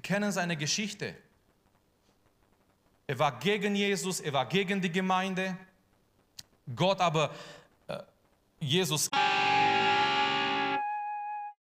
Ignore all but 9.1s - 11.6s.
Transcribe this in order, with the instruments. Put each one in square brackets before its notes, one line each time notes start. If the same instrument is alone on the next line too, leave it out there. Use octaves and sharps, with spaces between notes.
[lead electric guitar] C#4 G4 [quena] G#5